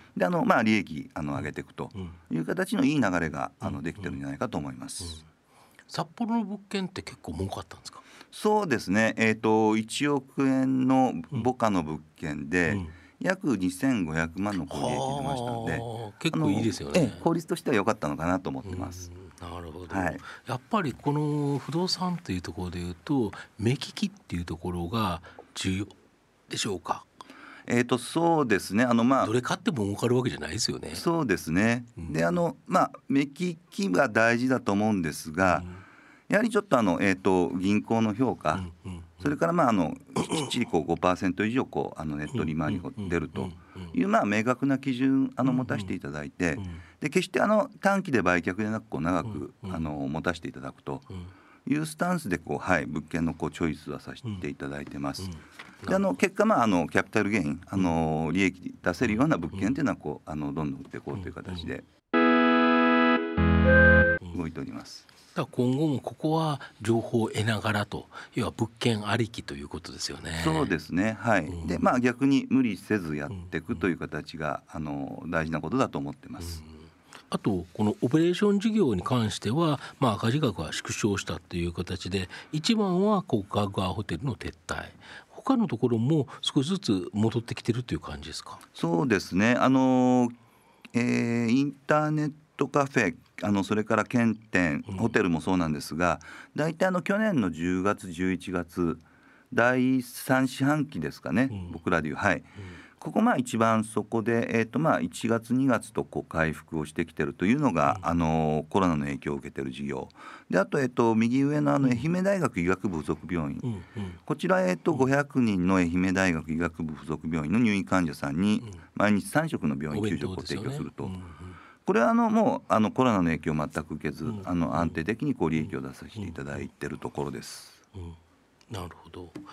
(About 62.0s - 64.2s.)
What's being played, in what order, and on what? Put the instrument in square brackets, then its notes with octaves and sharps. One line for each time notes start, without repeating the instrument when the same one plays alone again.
[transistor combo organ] B3 E4 G#4
E2 G#3
[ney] C5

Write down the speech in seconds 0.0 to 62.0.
であのまあ利益あの上げていくという形のいい流れがあのできてるんじゃないかと思います。札幌の物件って結構儲かったんですか？そうですね。えっ、と1億円の母価の物件で、約2500万のこう利益出ましたので、はあ結構いいですよね効率としては良かったのかなと思ってます。なるほど、はいやっぱりこの不動産というところでいうと目利きっていうところが重要でしょうか？えっ、とそうですね。あのまあどれ買っても儲かるわけじゃないですよね。そうですね。であのまあ目利きが大事だと思うんですが、やはりちょっとあのえっ、と銀行の評価、うんそれからまああのきっちりこう5%以上こうあのネット利回りが出ると いうまあ明確な基準あの持たせていただいて、で決してあの短期で売却でなくこう長くあの持たせていただくと。いうスタンスでこう、はい、物件のこうチョイスはさせていただいてます。であの結果、まあ、あのキャピタルゲインあの利益出せるような物件というのはこうあのどんどん売っていこうという形で